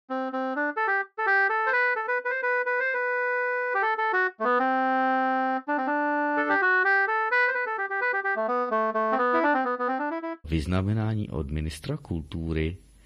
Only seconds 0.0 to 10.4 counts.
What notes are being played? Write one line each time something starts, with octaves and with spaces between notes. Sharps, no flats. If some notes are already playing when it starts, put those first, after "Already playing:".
C4
C4
D4
A4
G4
A4
G4
A4
C5
B4
A4
B4
B4
C5
B4
B4
C5
B4
G4
A4
A4
F#4
A3
B3
C4
D4
C4
D4
A4
G4
F#4
G4
A4
B4
C5
B4
A4
G4
G4
B4
G4
G4
A3
B3
A3
A3
C4
B3
E4
D4
C4
B3
B3
C4
D4
E4
E4